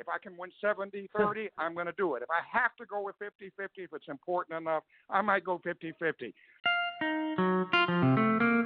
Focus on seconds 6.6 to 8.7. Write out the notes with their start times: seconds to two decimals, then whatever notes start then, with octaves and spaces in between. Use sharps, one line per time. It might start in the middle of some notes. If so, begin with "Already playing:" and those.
6.66 F5
7.01 D#4
7.38 F#3
7.73 F4
7.88 F3
8.02 C3
8.17 A3
8.40 A#3